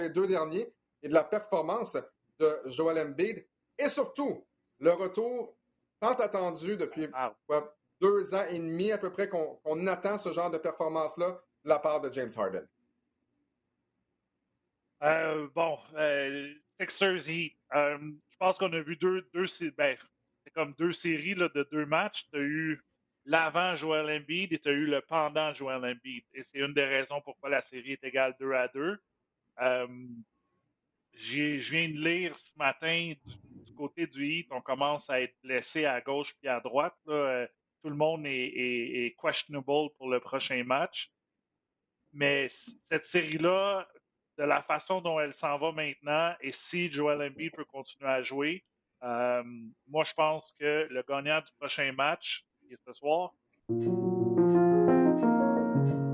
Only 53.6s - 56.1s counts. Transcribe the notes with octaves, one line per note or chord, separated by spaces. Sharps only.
A#2
F#3
F#3
A#2
F3
F4
G#4
C4
D#4
A#3
C#5
A#4
C#3
C#3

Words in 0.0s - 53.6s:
les deux derniers et de la performance de Joel Embiid et surtout le retour tant attendu depuis ah. deux ans et demi à peu près qu'on attend ce genre de performance-là de la part de James Harden. Euh, bon, euh, Sixers Heat. Euh, je pense qu'on a vu deux, deux ben, c'est comme deux séries là, de deux matchs. Tu as eu l'avant Joel Embiid et tu as eu le pendant Joel Embiid. Et c'est une des raisons pourquoi la série est égale 2 à 2. Euh, je viens de lire ce matin du, côté du Heat, on commence à être blessé à gauche puis à droite. Euh, tout le monde est, questionable pour le prochain match. Mais cette série-là, de la façon dont elle s'en va maintenant, et si Joel Embiid peut continuer à jouer, euh, moi je pense que le gagnant du prochain match, ce soir,